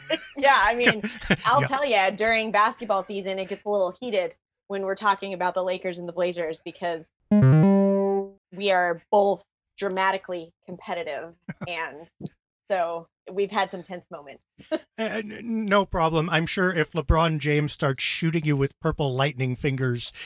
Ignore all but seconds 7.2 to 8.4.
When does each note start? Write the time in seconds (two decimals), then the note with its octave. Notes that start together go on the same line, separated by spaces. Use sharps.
7.31 G#3
7.42 C3
7.53 D#3
7.63 G3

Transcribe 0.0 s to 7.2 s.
yeah, I mean, I'll yeah. tell you, during basketball season, it gets a little heated when we're talking about the Lakers and the Blazers because